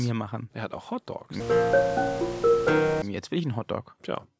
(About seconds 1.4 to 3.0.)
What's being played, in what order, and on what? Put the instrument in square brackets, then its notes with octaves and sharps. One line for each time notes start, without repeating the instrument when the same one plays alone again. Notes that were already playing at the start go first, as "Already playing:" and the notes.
Already playing: [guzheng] A#2
[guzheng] C#3 F3 [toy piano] A#4
[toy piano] C#5
C#4
F4
A#4
[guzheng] D#3 F#3 [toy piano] B4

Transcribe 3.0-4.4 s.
Jetzt will ich einen Hotdog. Tja,